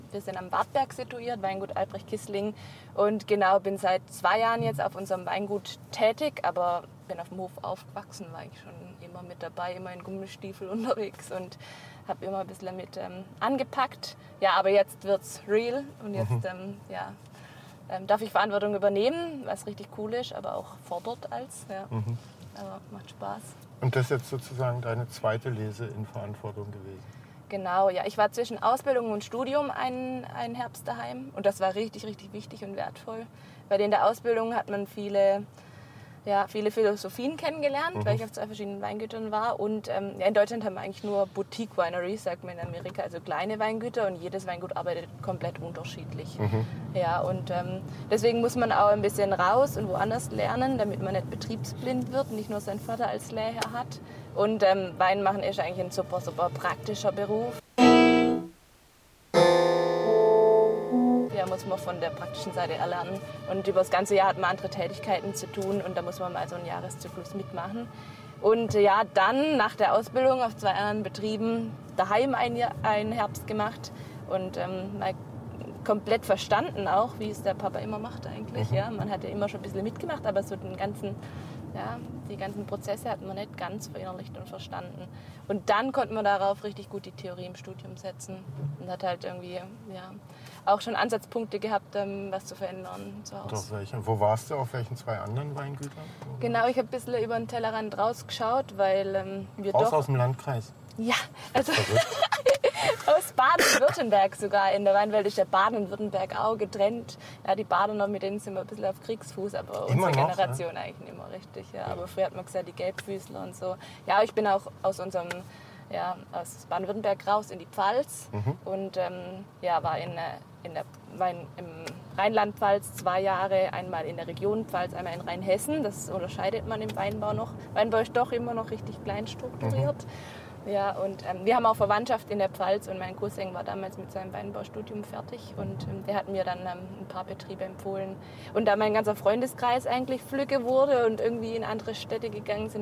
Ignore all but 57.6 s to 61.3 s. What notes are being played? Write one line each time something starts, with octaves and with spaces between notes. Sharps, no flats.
A#1 B3 E4
E2 F3
A3
B3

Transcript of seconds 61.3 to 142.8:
Ja, muss man von der praktischen Seite erlernen. Und über das ganze Jahr hat man andere Tätigkeiten zu tun und da muss man mal so einen Jahreszyklus mitmachen. Und äh, ja, dann nach der Ausbildung auf zwei anderen Betrieben daheim ein, einen Herbst gemacht und ähm, mal komplett verstanden auch, wie es der Papa immer macht eigentlich. Ja, man hat ja immer schon ein bisschen mitgemacht, aber so den ganzen ja, die ganzen Prozesse hat man nicht ganz verinnerlicht und verstanden. Und dann konnte man darauf richtig gut die Theorie im Studium setzen und hat halt irgendwie ja, auch schon Ansatzpunkte gehabt, ähm, was zu verändern zu Hause. Doch, welche? Wo warst du? Auf welchen zwei anderen Weingütern? Genau, ich habe ein bisschen über den Tellerrand rausgeschaut, weil ähm, wir Raus doch... aus dem Landkreis. Ja, also aus Baden-Württemberg sogar. In der Weinwelt ist ja Baden-Württemberg auch getrennt. Ja, die Badener, mit denen sind wir ein bisschen auf Kriegsfuß, aber Immer unsere noch, Generation eigentlich nicht mehr richtig. Ja. Aber früher hat man gesagt, die Gelbfüßler und so. Ja, ich bin auch aus unserem ja, aus Baden-Württemberg raus in die Pfalz und ähm, ja, war in, äh, in der, war in, im Rheinland-Pfalz zwei Jahre, einmal in der Region Pfalz, einmal in Rheinhessen. Das unterscheidet man im Weinbau noch. Weinbau ist doch immer noch richtig klein strukturiert. Ja, und ähm, wir haben auch Verwandtschaft in der Pfalz und mein Cousin war damals mit seinem Weinbaustudium fertig und ähm, der hat mir dann ähm, ein paar Betriebe empfohlen. Und da mein ganzer Freundeskreis eigentlich flügge wurde und irgendwie in andere Städte gegangen sind,